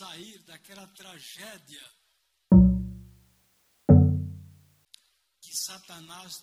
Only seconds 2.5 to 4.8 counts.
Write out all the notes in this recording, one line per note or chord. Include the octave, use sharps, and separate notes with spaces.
C2 A#2 F#3
F#2 D3 F#3 B3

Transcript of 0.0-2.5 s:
sair daquela tragédia